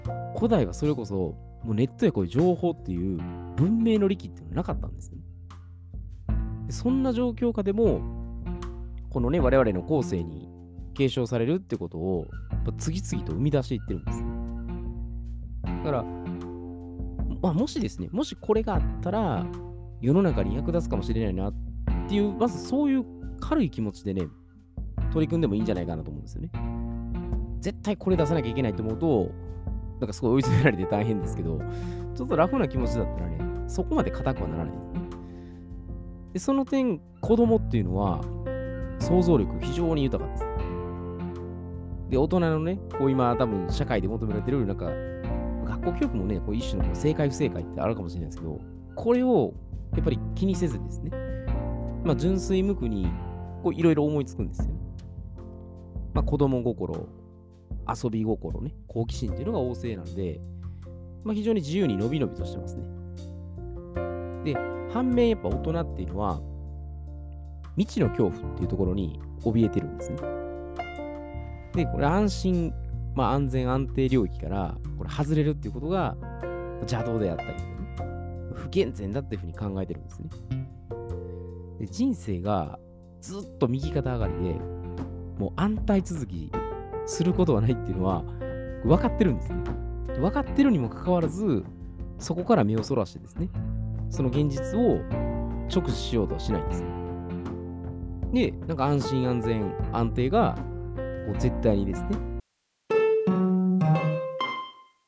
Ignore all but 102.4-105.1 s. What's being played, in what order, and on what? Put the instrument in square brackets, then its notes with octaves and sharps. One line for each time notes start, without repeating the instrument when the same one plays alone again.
[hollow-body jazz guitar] A4
F#3
D#3
C5
C6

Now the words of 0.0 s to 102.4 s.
古代はそれこそ、もうネットやこういう情報っていう文明の利器っていうのはなかったんですね。そんな状況下でも、このね、我々の後世に継承されるってことを、次々と生み出していってるんです。だから、まあ、もしですね、もしこれがあったら、世の中に役立つかもしれないなっていう、まずそういう軽い気持ちでね、取り組んでもいいんじゃないかなと思うんですよね。絶対これ出さなきゃいけないと思うと、なんかすごい追い詰められて大変ですけど、ちょっとラフな気持ちだったらね、そこまで硬くはならないですね。で、その点、子供っていうのは、想像力非常に豊かです。で、大人のね、こう今多分社会で求められてる、なんか、学校教育もね、こう一種のこう正解不正解ってあるかもしれないですけど、これをやっぱり気にせずですね、まあ、純粋無垢にいろいろ思いつくんですよね。まあ、子供心、遊び心ね、好奇心っていうのが旺盛なんで、まあ、非常に自由に伸び伸びとしてますね。で、反面やっぱ大人っていうのは、未知の恐怖っていうところに怯えてるんですね。で、これ安心、まあ、安全安定領域からこれ外れるっていうことが邪道であったり、不健全だっていうふうに考えてるんですね。で人生がずっと右肩上がりで、もう安泰続きすることはないっていうのは分かってるんですね。分かってるにもかかわらず、そこから目をそらしてですね、その現実を直視しようとはしないんです。で、なんか安心安全安定がこう絶対にですね、